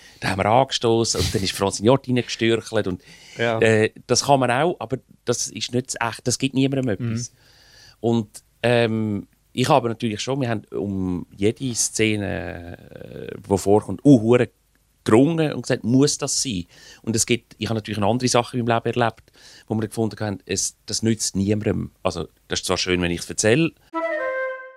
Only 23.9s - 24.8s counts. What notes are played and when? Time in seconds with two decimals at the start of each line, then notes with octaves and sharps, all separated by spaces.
23.93 E4
24.01 E5
24.10 D#5
24.18 C5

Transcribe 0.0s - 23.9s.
haben wir angestoßen und dann ist Francignotti reingestürchelt und Ja. äh, das kann man auch, aber das ist nicht das echt, das gibt niemandem etwas. Und ähm, ich habe natürlich schon, wir haben um jede Szene, äh, die vorkommt, uh, hure gerungen und gesagt, muss das sein? Und es gibt, ich habe natürlich eine andere Sache in meinem Leben erlebt, wo wir gefunden haben, es, das nützt niemandem. Also, das ist zwar schön, wenn ich es erzähle,